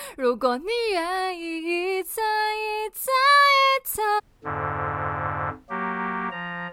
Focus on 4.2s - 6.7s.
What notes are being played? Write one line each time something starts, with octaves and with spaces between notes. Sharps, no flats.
F2 G#2 D3
F#3 A#3 G4
F3 A#5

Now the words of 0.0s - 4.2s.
如果你愿意一层一层一层